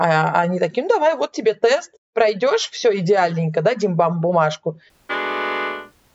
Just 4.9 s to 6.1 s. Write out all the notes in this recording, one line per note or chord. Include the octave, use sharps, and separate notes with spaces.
B2 G#3 A3 D4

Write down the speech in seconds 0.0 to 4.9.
А они такие, ну давай, вот тебе тест, пройдешь, все идеальненько, дадим вам бумажку.